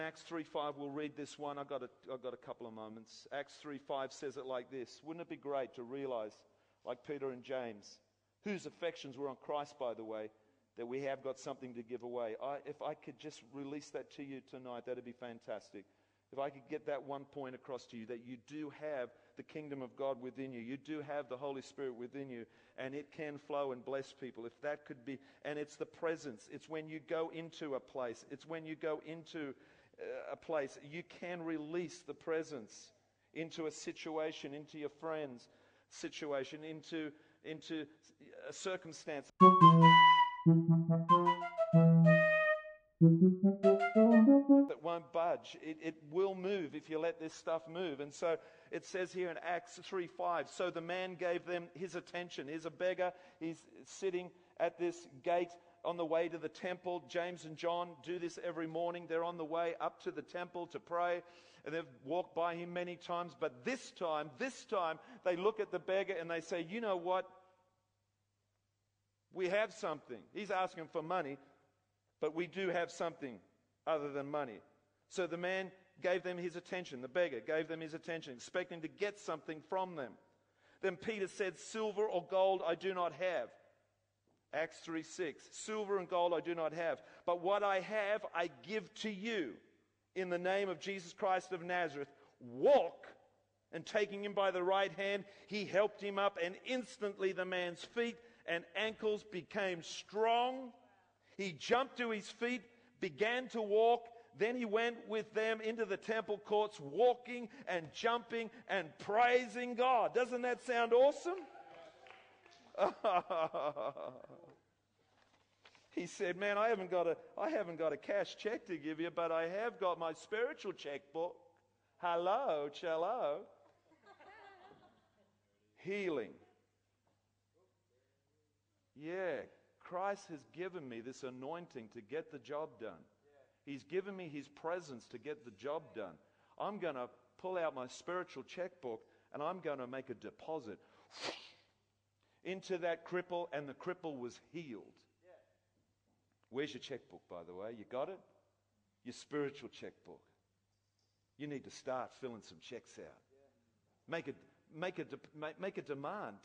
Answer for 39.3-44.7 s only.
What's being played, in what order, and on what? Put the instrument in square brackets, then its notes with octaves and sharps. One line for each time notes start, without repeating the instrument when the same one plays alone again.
[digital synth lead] F#3 [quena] C#6
[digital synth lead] E3 [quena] C6
[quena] B5
[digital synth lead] E3
E3
E3
[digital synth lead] F3 [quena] C6
[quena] B5
F5
E5
[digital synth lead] E3 [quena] E5
[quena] D#5
[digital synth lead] E3
F#3
G3
[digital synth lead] G3 [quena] E5
[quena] F5
[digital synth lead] A3 [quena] E5
[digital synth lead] A#3
[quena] D#5
[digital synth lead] A3
C#4
C#4